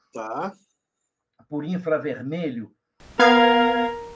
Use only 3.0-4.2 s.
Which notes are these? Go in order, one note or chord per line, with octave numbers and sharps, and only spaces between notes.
B3 A#4 F5 G#6